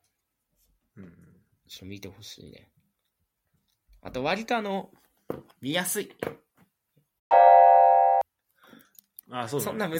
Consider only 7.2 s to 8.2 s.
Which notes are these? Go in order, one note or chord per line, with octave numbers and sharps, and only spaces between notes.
C5 D5 F5 G5 A#5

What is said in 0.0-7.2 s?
うん。ちょっと見てほしいね。あと、割とあの、見やすい。